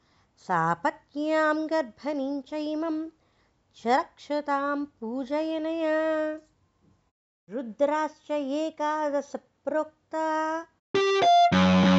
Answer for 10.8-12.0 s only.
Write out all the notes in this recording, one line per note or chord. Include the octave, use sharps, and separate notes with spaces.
G4
F5
F#2
F#2